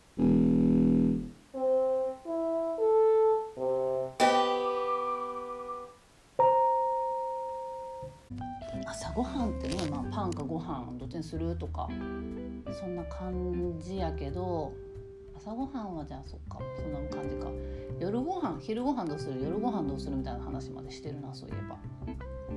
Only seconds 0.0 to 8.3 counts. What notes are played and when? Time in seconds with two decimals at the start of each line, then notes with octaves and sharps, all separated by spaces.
0.18 E1
1.55 C4
2.26 E4
2.79 A4
3.58 C3
4.20 B3 G4 C5 D#5 G5 D6
6.39 C5 A#5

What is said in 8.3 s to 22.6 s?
朝ごはんってね、まあ、パンかご飯どっちにするとかそんな感じやけど朝ごはんはじゃあそっか。そんな感じか。夜ご飯昼ご飯どうする？夜ご飯どうするみたいな話までしてるなそういえば。